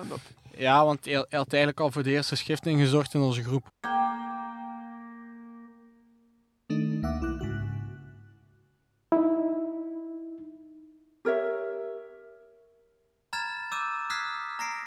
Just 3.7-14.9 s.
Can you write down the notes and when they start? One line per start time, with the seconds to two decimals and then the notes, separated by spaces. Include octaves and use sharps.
3.84 A#3 G5
6.70 D#3 A3 D4 D#4
7.02 D2 A#3 E5 F#5 D6
7.21 B1 E4 D6 F#6
7.39 G#2 C#3 F#4 F#6
9.12 D#4 E4
11.25 G4 A#4 C#5 E5
13.33 A#5 B5 F6 G#6 A6 E7
13.72 D6 E6 G6 D#7 E7
14.10 D#6 F6 F#6 G#6 B6 C7
14.59 A#5 A#6 C7 D7